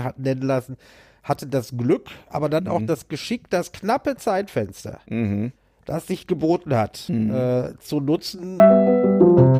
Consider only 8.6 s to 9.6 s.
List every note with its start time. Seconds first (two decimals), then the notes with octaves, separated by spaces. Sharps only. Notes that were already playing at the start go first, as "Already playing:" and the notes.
Already playing: G3 E5
8.69 B3
8.86 B3
9.03 G3
9.20 F3
9.37 C3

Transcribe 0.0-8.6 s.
hat nennen lassen, hatte das Glück, aber dann mhm. auch das Geschick, das knappe Zeitfenster. Mhm das sich geboten hat, mhm. äh, zu nutzen,